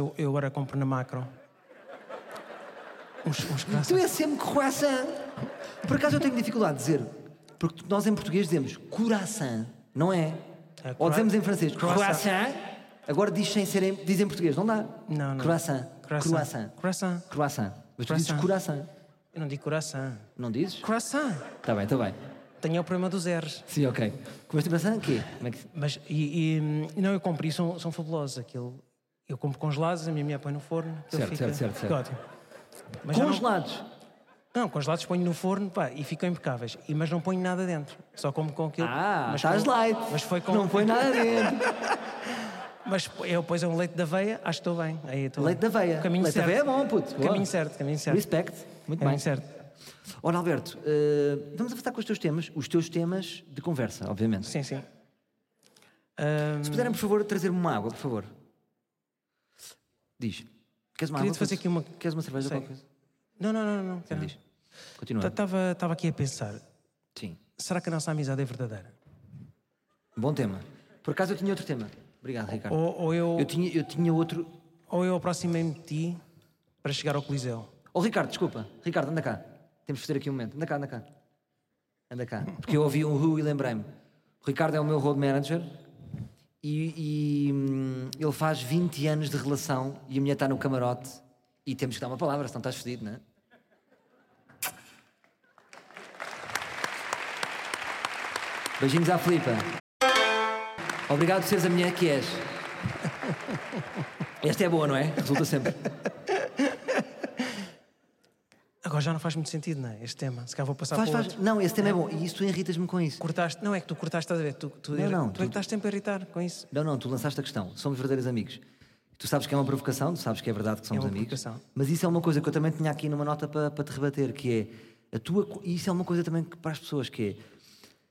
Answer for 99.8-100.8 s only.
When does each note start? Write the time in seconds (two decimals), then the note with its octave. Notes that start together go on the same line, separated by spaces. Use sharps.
100.01 C4
100.08 F4
100.16 A3